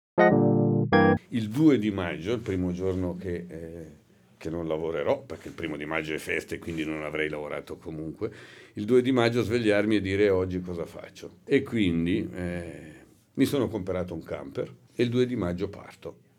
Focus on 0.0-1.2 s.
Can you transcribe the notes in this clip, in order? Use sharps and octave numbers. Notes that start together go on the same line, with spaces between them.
F3 G#3 D#5 F#5 A#6
A#2 D3 G3
G2 E3 A#3 F5 G5 G#6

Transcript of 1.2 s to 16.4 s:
il 2 di maggio, il primo giorno che, eh, che, non lavorerò, perché il primo di maggio è festa e quindi non avrei lavorato comunque, il 2 di maggio svegliarmi e dire oggi cosa faccio. E quindi eh, mi sono comprato un camper e il 2 di maggio parto